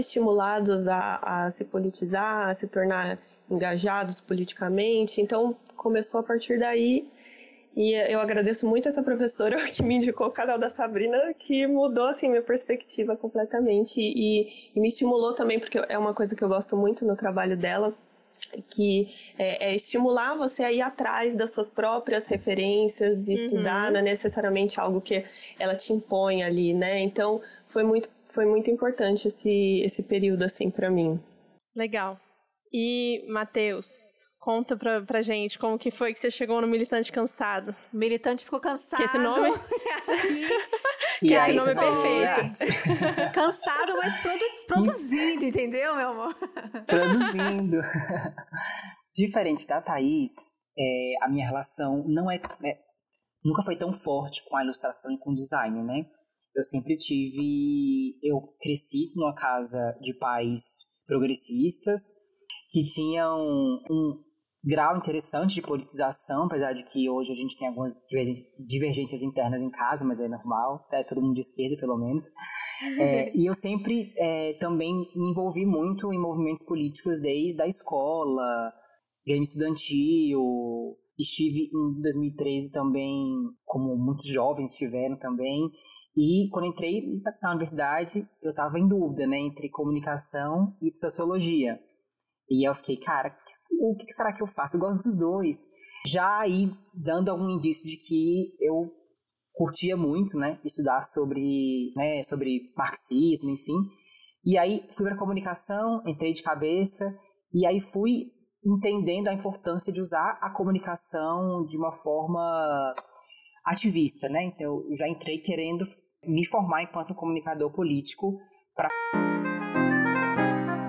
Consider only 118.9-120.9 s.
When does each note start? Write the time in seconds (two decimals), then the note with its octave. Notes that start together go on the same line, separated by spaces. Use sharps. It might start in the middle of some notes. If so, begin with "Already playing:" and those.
Already playing: A#4
119.13 F3 G#3 D4
119.44 C5
119.60 G#4
119.74 C3 F3 C4 D#4 C5
119.90 D5
120.05 A#4
120.14 C5
120.22 A#4
120.36 C3 G3 C4 D#4 G#4
120.67 F4